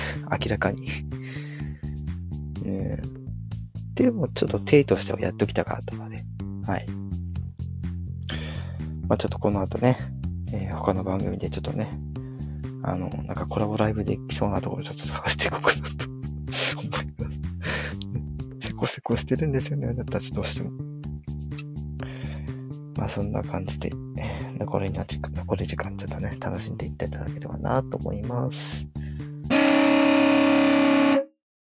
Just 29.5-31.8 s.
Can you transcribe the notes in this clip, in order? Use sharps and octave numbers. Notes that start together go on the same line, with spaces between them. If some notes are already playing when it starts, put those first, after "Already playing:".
C#4 D#4